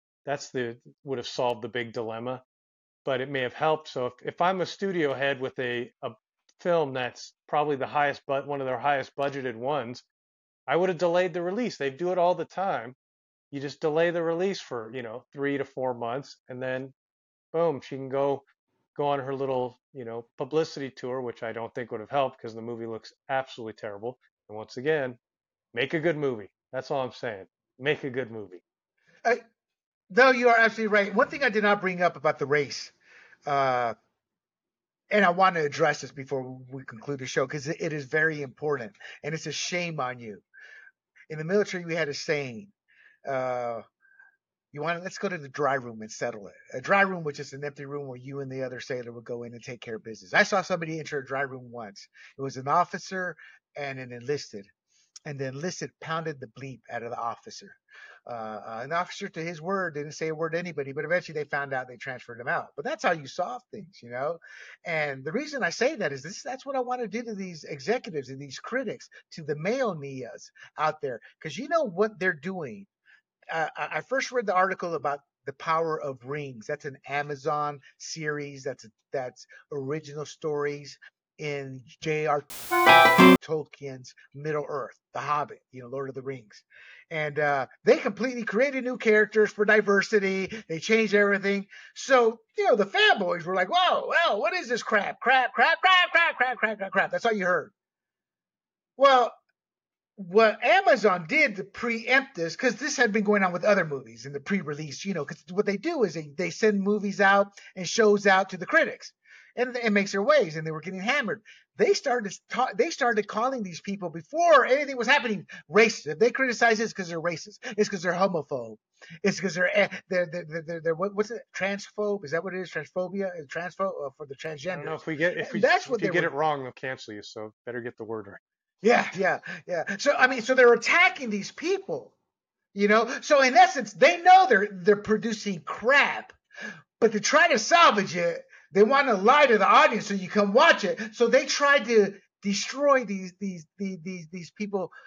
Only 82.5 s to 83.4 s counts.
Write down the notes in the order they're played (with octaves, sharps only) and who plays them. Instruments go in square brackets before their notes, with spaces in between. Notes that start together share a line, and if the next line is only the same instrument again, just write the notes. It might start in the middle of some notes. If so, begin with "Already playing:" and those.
[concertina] F4 F#5
[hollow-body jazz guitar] B4 G#5 [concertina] E5 G5 D6
[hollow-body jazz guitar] B4
[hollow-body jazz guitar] F#3 C4 C5 [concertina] C6 D6